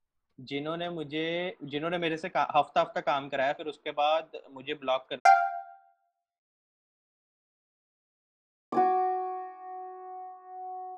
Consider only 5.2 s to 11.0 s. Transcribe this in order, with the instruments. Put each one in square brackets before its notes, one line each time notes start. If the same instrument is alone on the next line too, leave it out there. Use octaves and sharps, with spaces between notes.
[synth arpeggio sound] F5 G5
[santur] F#4 G#5 D6